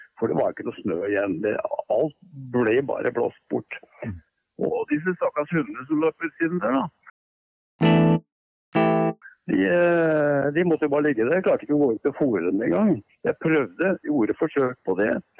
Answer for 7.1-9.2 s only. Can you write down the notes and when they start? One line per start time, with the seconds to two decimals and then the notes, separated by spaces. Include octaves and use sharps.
7.81 E2 E3 A3 D4
8.75 E3 A3 E4 G4